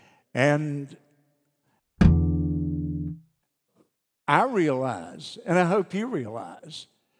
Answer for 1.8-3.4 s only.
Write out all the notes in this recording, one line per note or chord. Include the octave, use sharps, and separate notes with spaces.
E2 D3